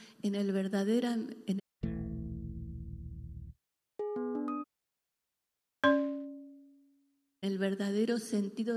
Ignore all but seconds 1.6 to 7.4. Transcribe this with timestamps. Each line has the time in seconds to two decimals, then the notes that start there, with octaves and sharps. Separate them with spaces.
1.83 D#1 B1 E3 A3
3.99 G#4
4.16 B3
4.35 D4
4.48 D#6
5.84 C#4 D5 C6